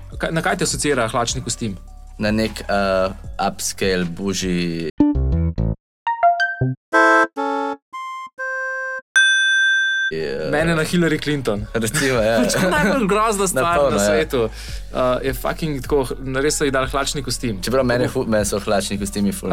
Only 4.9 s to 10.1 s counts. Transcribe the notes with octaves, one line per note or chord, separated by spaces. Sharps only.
D4
C2
E2
A1
A#5
F5
G6
C3
E4 A4 C5 E5
C#4 A4
C6
C5
G6